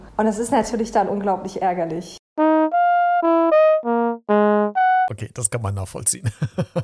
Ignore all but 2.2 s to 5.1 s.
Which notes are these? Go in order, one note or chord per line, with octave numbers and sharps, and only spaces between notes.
D#4
F5
E4
D#5
A#3
G#3
F#5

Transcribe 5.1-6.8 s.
Okay, das kann man nachvollziehen.